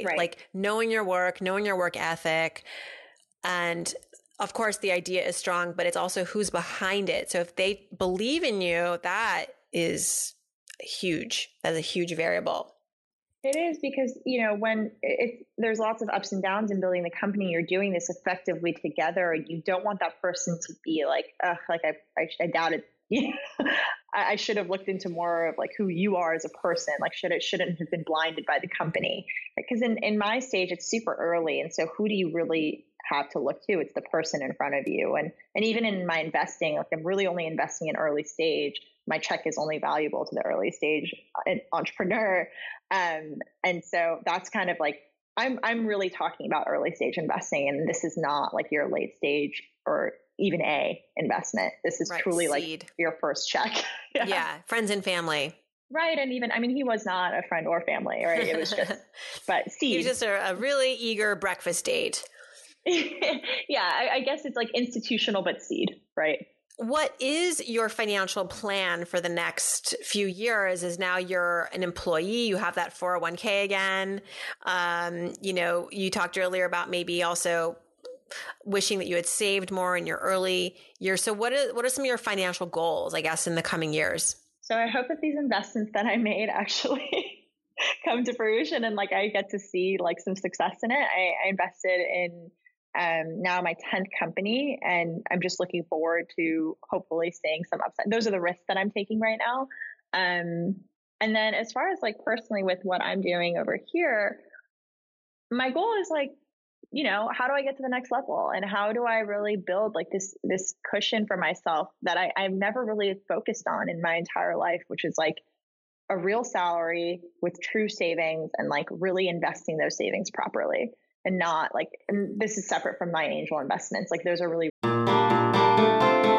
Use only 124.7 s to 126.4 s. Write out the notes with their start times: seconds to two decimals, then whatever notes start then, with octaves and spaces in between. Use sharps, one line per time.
124.83 A#2
125.07 G3 A#3 D4
125.30 A#2
125.53 G3 A#3 D4
125.77 A3
126.00 C4 F4
126.24 A3